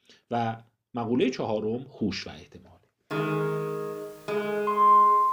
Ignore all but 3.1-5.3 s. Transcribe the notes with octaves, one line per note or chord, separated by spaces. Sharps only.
D#3 G#3
G#3
C6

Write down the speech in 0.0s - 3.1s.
و مقوله چهارم هوش و اعتماد